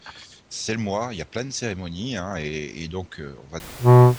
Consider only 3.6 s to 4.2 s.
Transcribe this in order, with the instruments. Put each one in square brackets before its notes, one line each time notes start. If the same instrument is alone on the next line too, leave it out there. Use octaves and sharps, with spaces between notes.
[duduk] B2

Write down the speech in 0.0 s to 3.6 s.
c'est le mois, il y a plein de cérémonies, hein, et, donc euh, on va